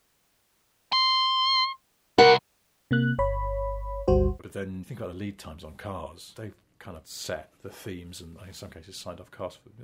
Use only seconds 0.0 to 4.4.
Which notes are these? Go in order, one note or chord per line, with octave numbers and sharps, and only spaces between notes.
C6
C2 A#4 F#5
C3 A#3 F#6
G1 C#5 B5
G#1 D2 G3 F#4 C5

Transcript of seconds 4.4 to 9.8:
But then think about the lead times on cars. They've kind of set the themes and in some cases signed off cars for you